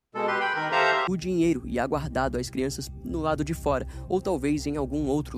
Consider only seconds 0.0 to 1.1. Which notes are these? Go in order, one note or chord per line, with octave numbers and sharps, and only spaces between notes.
B2 G#3 A4
G4 B4 C6
G5 B5
D#3 A#4
G4 A4 C5 E5 F5 A#5
G4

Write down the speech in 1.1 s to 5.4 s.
o dinheiro e aguardado as crianças no lado de fora, ou talvez em algum outro